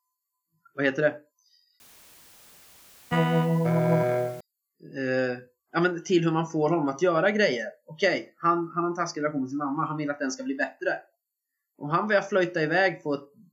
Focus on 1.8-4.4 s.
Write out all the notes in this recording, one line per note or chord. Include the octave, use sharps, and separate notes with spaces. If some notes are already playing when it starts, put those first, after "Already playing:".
E3 B3
B2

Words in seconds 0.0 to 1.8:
vad heter det?